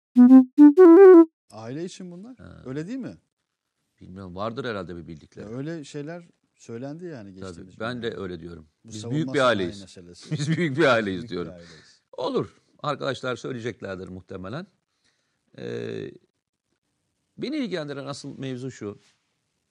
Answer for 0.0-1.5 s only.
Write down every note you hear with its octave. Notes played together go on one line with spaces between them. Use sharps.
B3
C4
D4
F#4
E4
G4
F#4
E4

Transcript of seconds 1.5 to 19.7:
Aile için bunlar. Öyle değil mi? Bilmiyorum vardır herhalde bir Ya bildikleri. öyle şeyler söylendi yani Tabii, geçtiğimiz ben de günlerde. öyle diyorum. Bu Biz büyük bir aileyiz. Biz büyük bir aileyiz Büyük bir diyorum. aileyiz. Olur. Arkadaşlar söyleyeceklerdir muhtemelen. Ee, beni ilgilendiren asıl mevzu şu.